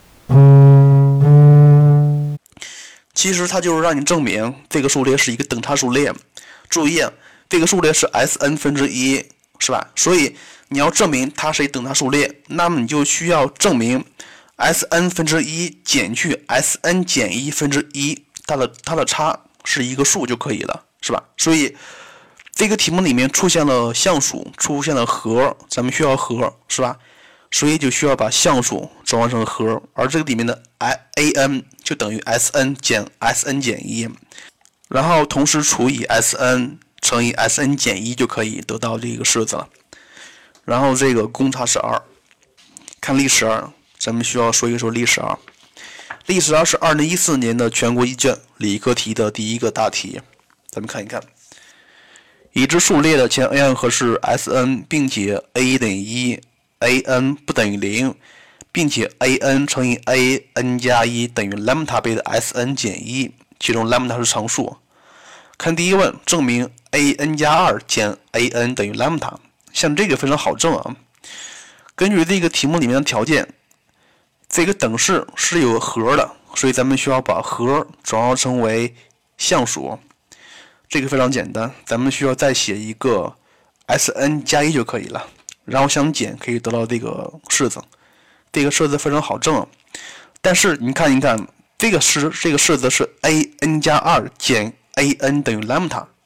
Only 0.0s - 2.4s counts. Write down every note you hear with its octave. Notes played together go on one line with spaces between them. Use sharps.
C#3
D3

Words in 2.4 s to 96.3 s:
其实它就是让你证明这个数列是一个等差数列。注意，这个数列是 Sn 分之一，是吧？所以你要证明它是一等差数列，那么你就需要证明 Sn 分之一减去 Sn 减一分之一，它的它的差是一个数就可以了，是吧？所以这个题目里面出现了项数，出现了和，咱们需要和，是吧？所以就需要把项数转换成和，而这个里面的 i a n 就等于 s n 减 s n 减一，然后同时除以 s n 乘以 s n 减一就可以得到这个式子了。然后这个公差是二，看历史二，咱们需要说一说历史二。历史二是二零一四年的全国一卷理科题的第一个大题，咱们看一看。已知数列的前 n 项和是 s n，并且 a 等于一。a n 不等于零，并且 a n 乘以 a n 加一等于 lambda 倍的 s n 减一，其中 lambda 是常数。看第一问，证明 a n 加二减 a n 等于 lambda，像这个非常好证啊。根据这个题目里面的条件，这个等式是有和的，所以咱们需要把和转化成为项数。这个非常简单，咱们需要再写一个 s n 加一就可以了。然后相减可以得到这个式子，这个式子非常好证。但是你看一看，这个式这个式子是 a n 加二减 a n 等于 lambda，